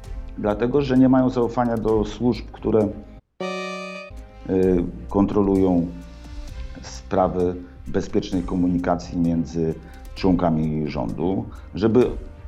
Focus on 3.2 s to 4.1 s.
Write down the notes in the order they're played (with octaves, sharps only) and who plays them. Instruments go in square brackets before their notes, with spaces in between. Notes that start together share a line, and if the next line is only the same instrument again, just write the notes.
[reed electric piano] F#3 [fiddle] D5 D#5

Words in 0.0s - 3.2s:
Dlatego, że nie mają zaufania do służb, które